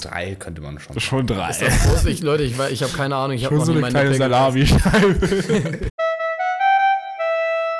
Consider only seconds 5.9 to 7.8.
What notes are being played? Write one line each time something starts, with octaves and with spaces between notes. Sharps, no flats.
E5
E5
F#5
G5
G5
E5